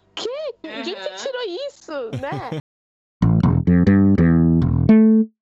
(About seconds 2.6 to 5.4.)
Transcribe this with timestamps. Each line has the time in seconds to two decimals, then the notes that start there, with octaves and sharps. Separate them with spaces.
3.22 A1
3.43 E1
3.67 F2
3.87 G2
4.18 E2
4.62 E1
4.89 A3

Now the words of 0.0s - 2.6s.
Que? De. Você tirou isso? Né?